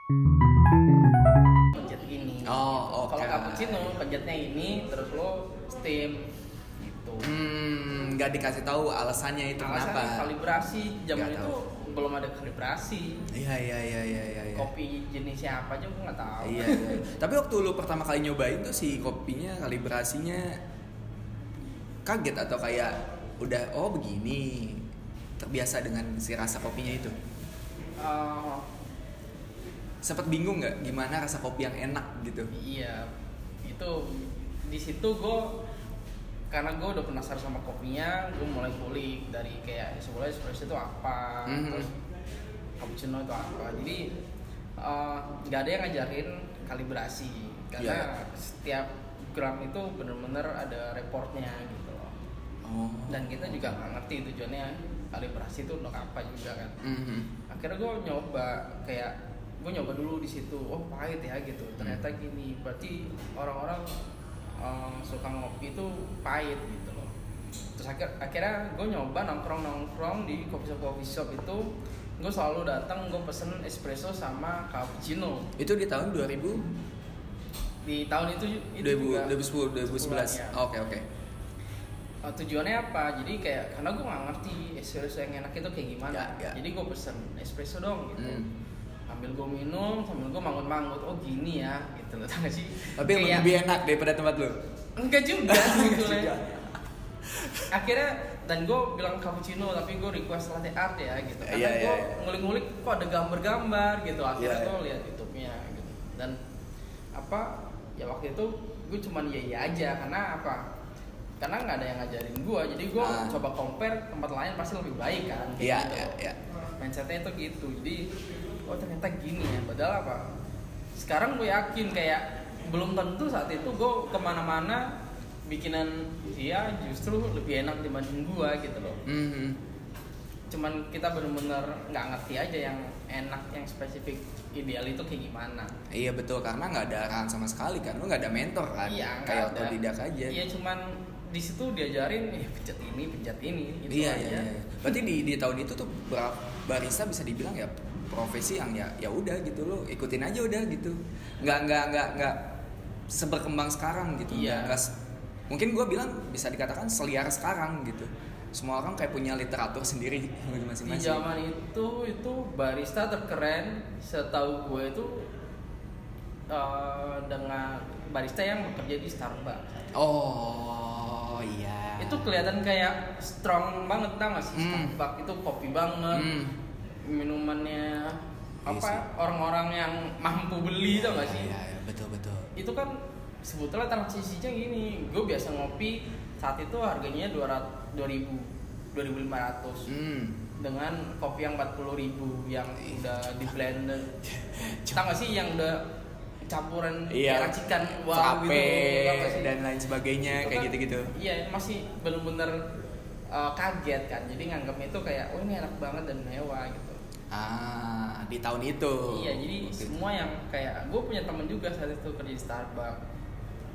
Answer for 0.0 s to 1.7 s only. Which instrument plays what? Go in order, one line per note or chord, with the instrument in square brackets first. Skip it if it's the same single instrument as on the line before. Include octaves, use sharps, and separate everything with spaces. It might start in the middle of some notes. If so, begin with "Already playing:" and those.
Already playing: [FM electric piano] C#6
C#3
D#2
B2 B5
E2
G#5
E3 A5
C#3
B2 G#5
F#5
C#2
E5
C#3 G#5
B5
B5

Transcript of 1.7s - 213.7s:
pencet ini. Oh, oke. Kalau cappuccino pencetnya ini, terus lo steam gitu. Hmm, nggak dikasih tahu alasannya itu Alasannya kenapa? kalibrasi zaman itu belum ada kalibrasi. Iya iya iya iya iya. iya. Kopi jenisnya apa aja gue nggak tahu. Iya, iya. Tapi waktu lu pertama kali nyobain tuh si kopinya kalibrasinya kaget atau kayak udah oh begini terbiasa dengan si rasa kopinya itu. Eh, Sempet bingung nggak gimana rasa kopi yang enak gitu? Iya, itu di situ gue karena gue udah penasaran sama kopinya, gue mulai kulik dari kayak sebenarnya espresso itu apa, Mhm. terus cappuccino itu apa. Jadi eh, nggak ada yang ngajarin kalibrasi karena Iya. setiap gram itu bener-bener ada reportnya gitu loh. Oh. Dan kita juga nggak ngerti tujuannya kalibrasi itu untuk apa juga kan. Mhm. Akhirnya gue nyoba kayak gue nyoba dulu di situ oh pahit ya gitu ternyata gini berarti orang-orang eh, suka ngopi itu pahit gitu loh terus akhir akhirnya gue nyoba nongkrong nongkrong di coffee shop coffee shop itu gue selalu datang gue pesen espresso sama cappuccino Itu di tahun 2000 di tahun itu itu 2000 juga 2010 2011. ya. Oke oke. Eh, tujuannya apa? Jadi kayak karena gue nggak ngerti espresso yang enak itu kayak gimana. Ya, ya. jadi gue pesen espresso dong gitu. Hmm. ambil gue minum sambil gue manggut-manggut. Oh gini ya gitu. Loh tau gak sih? Tapi yang lebih enak daripada tempat lu. enggak juga sebetulnya. akhirnya dan gue bilang cappuccino tapi gue request latte art ya gitu. Karena Iya, iya, gue iya. ngulik-ngulik kok ada gambar-gambar gitu. Akhirnya Iya, iya. gue lihat YouTube-nya gitu. Dan apa ya waktu itu gue cuman iya iya aja. Karena apa karena nggak ada yang ngajarin gue jadi gue Ah. coba compare tempat lain pasti lebih baik kan Iya gitu. iya iya. mindsetnya itu gitu jadi oh ternyata gini ya padahal apa sekarang gue yakin kayak belum tentu saat itu gue ke mana-mana bikinan dia justru lebih enak dibanding gue gitu loh Mhm. cuman kita bener-bener nggak ngerti aja yang enak yang spesifik ideal itu kayak gimana Iya betul karena nggak ada arahan sama sekali kan, lu nggak ada mentor kan, iya kayak otodidak aja. iya cuman di situ diajarin eh pencet ini pencet ini gitu iya, aja iya, iya. Berarti di di tahun itu tuh bar- barista bisa dibilang ya profesi yang ya ya udah gitu lo ikutin aja udah gitu. Nggak nggak nggak nggak seberkembang sekarang gitu. Iya. Nggak- nggak mungkin gue bilang bisa dikatakan seliar sekarang gitu. Semua orang kayak punya literatur sendiri di masing-masing. zaman itu itu barista terkeren setahu gue itu eh, dengan barista yang bekerja di Starbucks Oh iya. itu kelihatan kayak strong banget tau gak sih Hmm. Starbucks itu kopi banget Hmm. minumannya Iya apa orang-orang yang mampu beli tau gak sih Iya, iya, betul betul. itu kan sebetulnya transisinya gini gue biasa ngopi saat itu harganya 200 2000 2500 Hmm. dengan kopi yang 40.000 yang Ih. udah di blender tau gak sih yang udah campuran Iya. racikan wow gitu dan lain sebagainya Itu kayak kan, gitu-gitu. iya masih bener-bener uh, kaget kan jadi nganggapnya itu kayak oh ini enak banget dan mewah gitu Ah, di tahun itu. iya jadi Waktu itu. semua yang kayak gue punya temen juga saat itu kerja di Starbucks